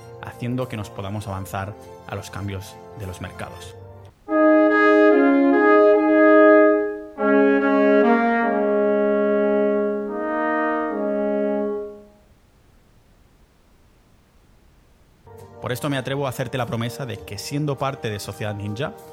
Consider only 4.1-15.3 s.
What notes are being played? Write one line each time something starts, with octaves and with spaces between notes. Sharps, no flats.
D#4 G#4
D#4 G#4
C#4 F4
D#4 G#4
D#4 G#4
G#3 C#4
G#3 C#4
A#3
G#3 C#4
A#3 D#4
G#3 C#4